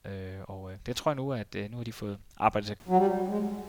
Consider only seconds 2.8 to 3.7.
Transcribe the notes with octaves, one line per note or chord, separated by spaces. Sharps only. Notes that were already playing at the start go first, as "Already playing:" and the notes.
F#3
G3
G#3